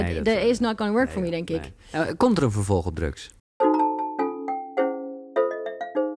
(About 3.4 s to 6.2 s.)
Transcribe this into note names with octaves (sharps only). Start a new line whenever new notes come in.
D#4 F#4 A4 C5 A5
A#5
A5
A5
C#4 F4 A4 G#5
G5
C#4 E4 G#4 C5 F#5
F4 A4 C5 E5
D#5
E5
F5
D#4 G#4 C5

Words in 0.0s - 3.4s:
Dat, is not gonna work for me, denk ik. Eh, komt er een vervolg op drugs?